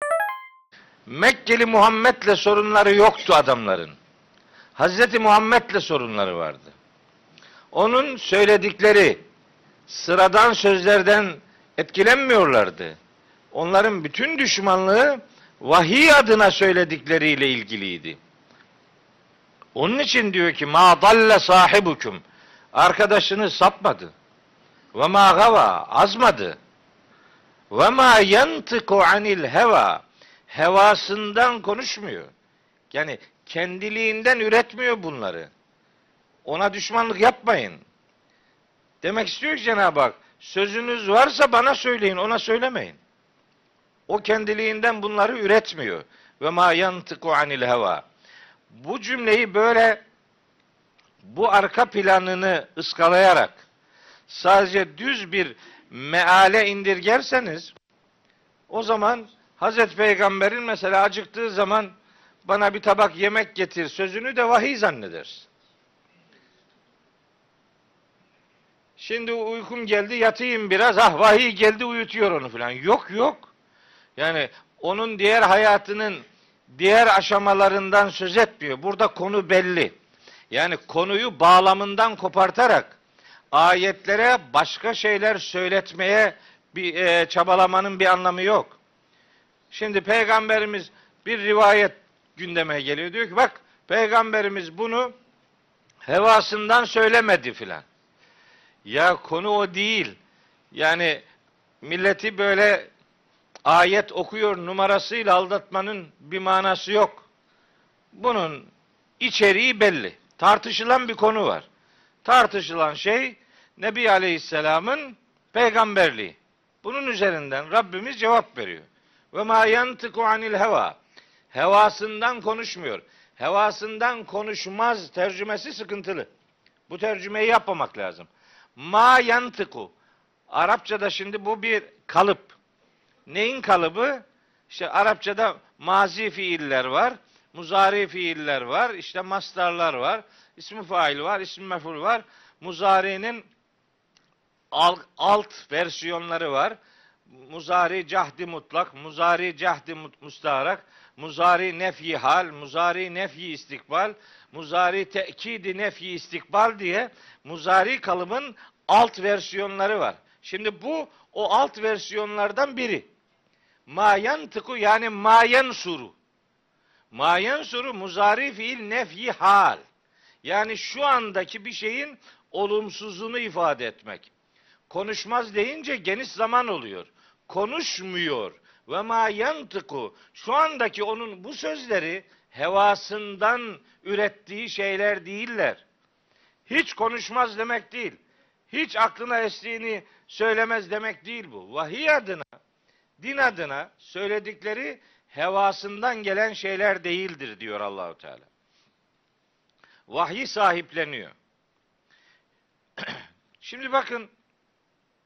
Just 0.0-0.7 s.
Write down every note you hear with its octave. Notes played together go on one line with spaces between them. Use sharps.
D5
E5
G#5
C6